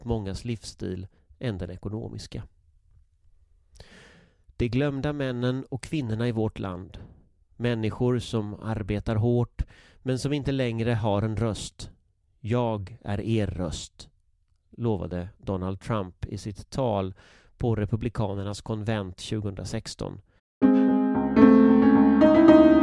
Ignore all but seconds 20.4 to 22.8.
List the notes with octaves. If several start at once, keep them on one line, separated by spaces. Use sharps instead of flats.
G#3 C4
G#3
C#2
A3
C#2 C4
C#2
C#4
C#2
C#3 D#4
E4
D#2 D#4